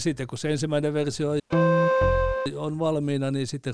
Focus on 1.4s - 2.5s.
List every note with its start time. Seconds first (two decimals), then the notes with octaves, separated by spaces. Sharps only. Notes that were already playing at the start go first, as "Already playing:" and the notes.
1.53 E3 C5
2.01 F1